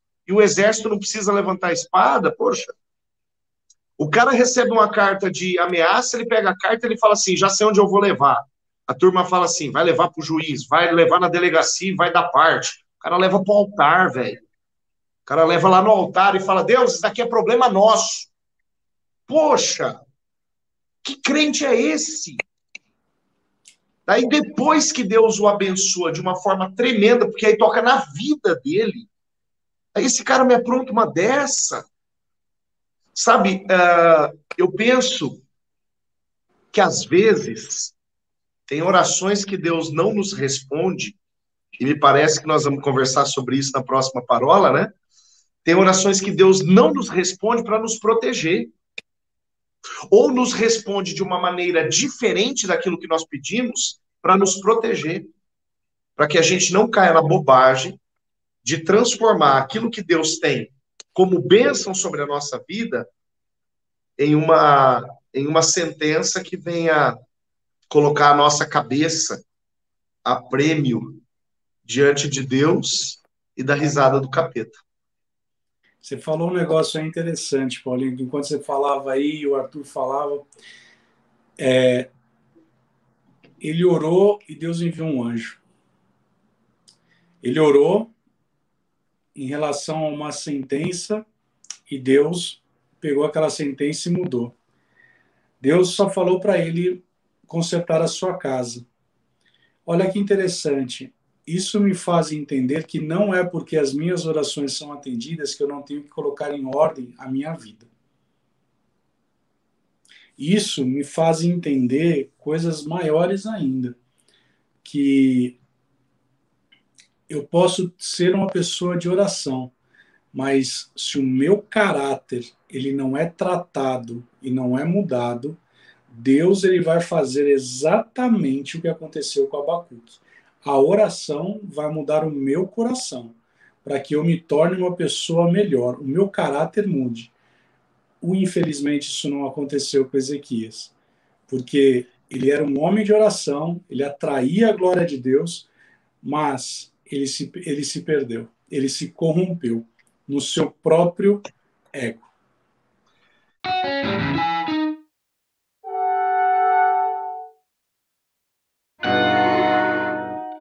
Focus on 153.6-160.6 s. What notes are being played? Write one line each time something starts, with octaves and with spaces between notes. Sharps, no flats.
F#4
C#4
A2 G3
E2 C#3
E4 G#5
D#4
G4 A4 F#5
G2 B2 D#4 F4 F#4 A4 F#5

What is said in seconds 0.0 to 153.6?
e o exército não precisa levantar a espada. Poxa, o cara recebe uma carta de ameaça, ele pega a carta e ele fala assim: já sei onde eu vou levar. A turma fala assim: vai levar para o juiz, vai levar na delegacia vai dar parte. O cara leva para o altar, velho. O cara leva lá no altar e fala: Deus, isso daqui é problema nosso. Poxa, que crente é esse? Daí depois que Deus o abençoa de uma forma tremenda, porque aí toca na vida dele, aí esse cara me apronta uma dessa. Sabe, uh, eu penso que às vezes tem orações que Deus não nos responde, e me parece que nós vamos conversar sobre isso na próxima parola, né? Tem orações que Deus não nos responde para nos proteger. Ou nos responde de uma maneira diferente daquilo que nós pedimos para nos proteger. Para que a gente não caia na bobagem de transformar aquilo que Deus tem como bênção sobre a nossa vida em uma, em uma sentença que venha colocar a nossa cabeça a prêmio diante de Deus e da risada do capeta. Você falou um negócio aí interessante, Paulinho. Enquanto você falava aí, o Arthur falava, é, ele orou e Deus enviou um anjo. Ele orou em relação a uma sentença e Deus pegou aquela sentença e mudou. Deus só falou para ele consertar a sua casa. Olha que interessante. Isso me faz entender que não é porque as minhas orações são atendidas que eu não tenho que colocar em ordem a minha vida. Isso me faz entender coisas maiores ainda, que eu posso ser uma pessoa de oração, mas se o meu caráter ele não é tratado e não é mudado, Deus ele vai fazer exatamente o que aconteceu com Abacuque. A oração vai mudar o meu coração para que eu me torne uma pessoa melhor, o meu caráter mude. O infelizmente isso não aconteceu com Ezequias, porque ele era um homem de oração, ele atraía a glória de Deus, mas ele se, ele se perdeu, ele se corrompeu no seu próprio ego.